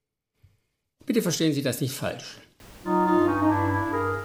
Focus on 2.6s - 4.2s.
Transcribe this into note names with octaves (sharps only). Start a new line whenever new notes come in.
F#3 D#4 F4
D#4 F4
G2
C#4 D#4
D#4
G2 D4 E4
D4 E4
G2
G#4 A#4